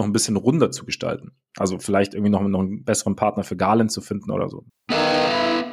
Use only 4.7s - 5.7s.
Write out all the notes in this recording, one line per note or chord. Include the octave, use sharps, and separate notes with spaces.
E2 D#3 B3 A4 B4
E4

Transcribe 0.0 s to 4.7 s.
noch ein bisschen runder zu gestalten. Also vielleicht irgendwie noch, noch einen besseren Partner für Garland zu finden oder so.